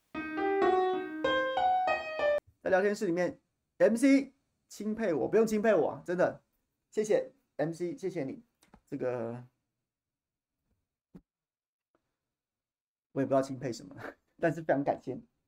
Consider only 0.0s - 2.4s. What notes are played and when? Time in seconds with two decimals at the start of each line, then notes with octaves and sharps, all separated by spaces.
0.15 D#4
0.37 G4
0.62 F#4
0.93 D#4
1.24 C5
1.57 F#5
1.87 D#5
2.19 D5